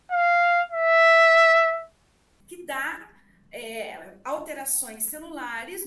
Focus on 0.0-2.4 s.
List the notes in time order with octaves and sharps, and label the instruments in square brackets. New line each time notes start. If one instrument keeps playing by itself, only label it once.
[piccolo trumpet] F5
E5